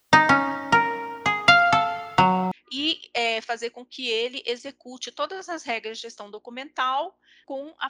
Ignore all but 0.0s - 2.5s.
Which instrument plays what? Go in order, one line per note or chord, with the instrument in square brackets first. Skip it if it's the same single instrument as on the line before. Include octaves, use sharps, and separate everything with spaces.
[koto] D#4
C#4
A#4
G#4
F5
A4
F#3